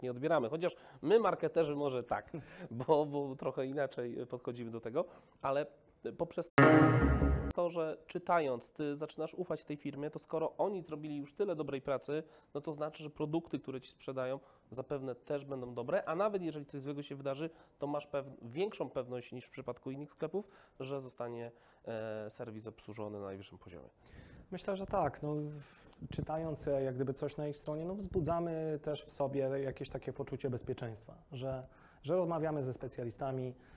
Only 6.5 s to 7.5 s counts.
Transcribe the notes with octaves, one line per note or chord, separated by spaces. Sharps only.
C#3
B2 D#3
B2
C#2
C#2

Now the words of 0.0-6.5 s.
nie odbieramy, chociaż my, marketerzy, może tak, bo, bo trochę inaczej podchodzimy do tego, ale poprzez